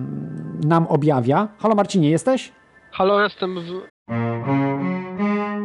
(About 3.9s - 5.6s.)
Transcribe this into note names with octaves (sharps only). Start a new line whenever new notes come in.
A#2
C#3
F#3
G#3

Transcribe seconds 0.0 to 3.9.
nam objawia. Halo Marcinie, jesteś? Halo, jestem, w...